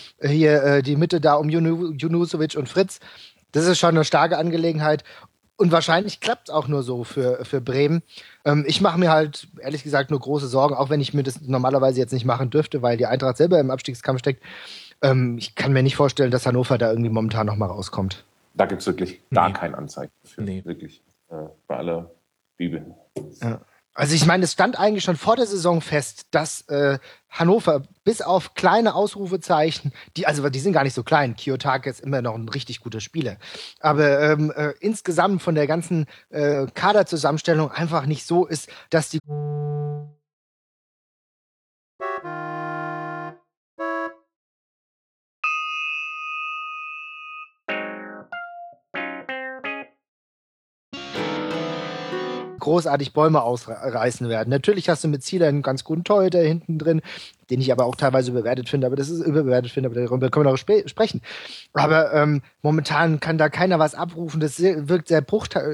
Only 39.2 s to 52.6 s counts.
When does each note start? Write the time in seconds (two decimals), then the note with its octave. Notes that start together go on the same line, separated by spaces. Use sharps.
39.27 D3
42.01 F#4 G4 C#5 E5
42.24 D#3 F4
43.79 E4 C#5
45.44 D#6 D#7 E7
47.68 F#3 G#3 C4 D#4 C#5
48.32 F5
48.94 F#3 C#4 D#4 F4
49.29 C4
49.64 C#4 G#4 D#5
50.93 C#4 F4
51.15 D#3 G3 G#3 B3 D4 A4 A#4
51.51 E3 C4 C5 A5 B5
52.12 F#4